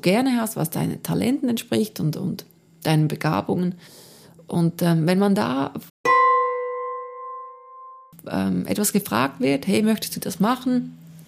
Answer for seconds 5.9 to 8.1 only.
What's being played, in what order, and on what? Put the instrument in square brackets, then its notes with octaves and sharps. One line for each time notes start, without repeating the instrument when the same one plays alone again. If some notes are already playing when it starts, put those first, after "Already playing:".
[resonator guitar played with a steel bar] B4 [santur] C5 A#5 C6